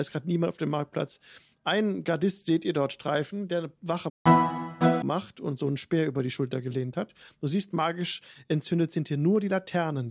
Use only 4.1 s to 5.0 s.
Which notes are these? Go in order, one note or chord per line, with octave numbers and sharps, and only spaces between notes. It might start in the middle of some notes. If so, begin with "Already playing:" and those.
E3 B3 E4 B4 E5
E3 B3 E4 B4 E5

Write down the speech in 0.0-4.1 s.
ist gerade niemand auf dem Marktplatz. Ein Gardist seht ihr dort streifen, der eine Wache